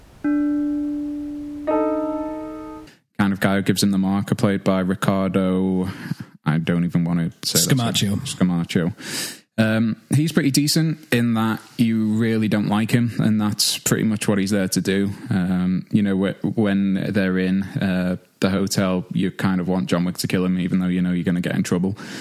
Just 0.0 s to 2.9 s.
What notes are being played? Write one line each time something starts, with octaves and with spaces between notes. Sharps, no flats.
D4
D#4 A4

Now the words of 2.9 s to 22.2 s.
kind of guy who gives him the marker, played by Ricardo. I don't even want to say. Scamacho. Scamacho. Um, he's pretty decent in that you really don't like him, and that's pretty much what he's there to do. Um, you know, when they're in uh, the hotel, you kind of want John Wick to kill him, even though you know you're going to get in trouble.